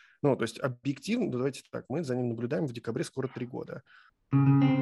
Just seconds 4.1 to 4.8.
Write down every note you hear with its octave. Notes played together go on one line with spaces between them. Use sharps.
C#3
C#3
C4